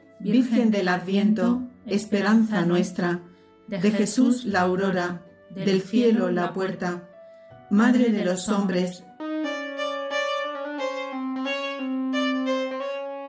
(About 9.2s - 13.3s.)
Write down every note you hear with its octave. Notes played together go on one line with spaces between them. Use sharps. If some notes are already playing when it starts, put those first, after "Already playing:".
Already playing: D#4
C#4 D5
D5
C#4 D5
D4
C#4
D4
C#4 C5
C4
C4
C#4 C#5
C4
D5
C5
C4
C#4 C#5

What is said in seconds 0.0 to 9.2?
Virgen del Adviento, esperanza nuestra, de Jesús la aurora, del cielo la puerta, Madre de los hombres,